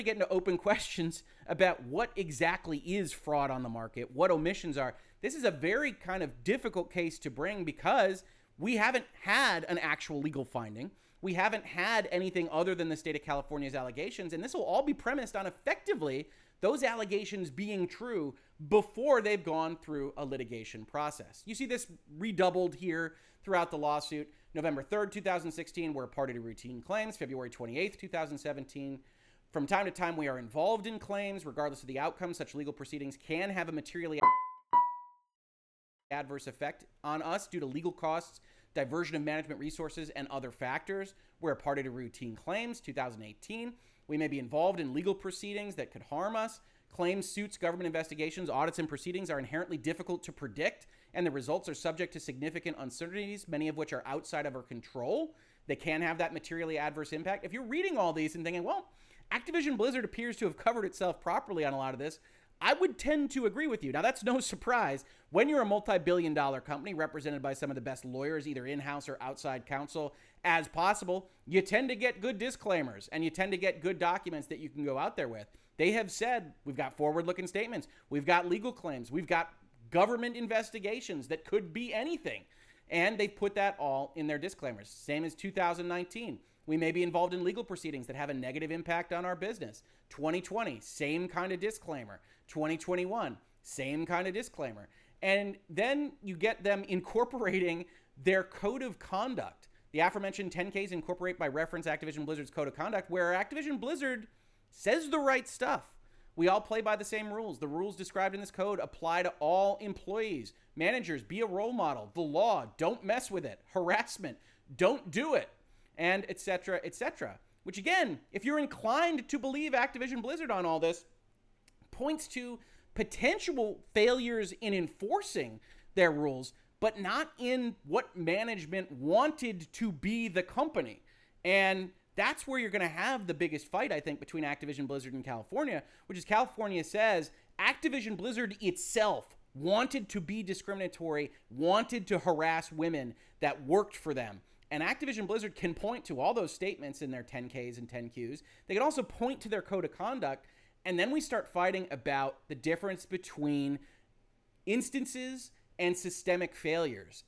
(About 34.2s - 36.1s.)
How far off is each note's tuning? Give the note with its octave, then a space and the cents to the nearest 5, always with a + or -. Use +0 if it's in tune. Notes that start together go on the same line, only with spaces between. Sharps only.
B5 +40
B5 -15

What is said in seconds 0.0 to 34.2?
get into open questions about what exactly is fraud on the market, what omissions are. This is a very kind of difficult case to bring because we haven't had an actual legal finding. We haven't had anything other than the state of California's allegations, and this will all be premised on effectively those allegations being true before they've gone through a litigation process. You see this redoubled here throughout the lawsuit. November 3rd, 2016, we're a party to routine claims. February 28th, 2017. From time to time, we are involved in claims. Regardless of the outcome, such legal proceedings can have a materially